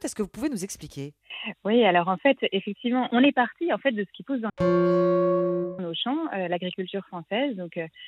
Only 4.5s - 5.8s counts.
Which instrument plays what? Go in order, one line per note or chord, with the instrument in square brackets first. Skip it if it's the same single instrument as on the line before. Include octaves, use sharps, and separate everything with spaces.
[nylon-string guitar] F3 [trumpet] C#5